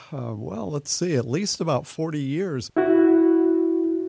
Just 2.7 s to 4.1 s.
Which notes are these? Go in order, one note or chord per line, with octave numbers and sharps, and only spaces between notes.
E4 F#4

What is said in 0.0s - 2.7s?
uh, well, let's see, at least about 40 years,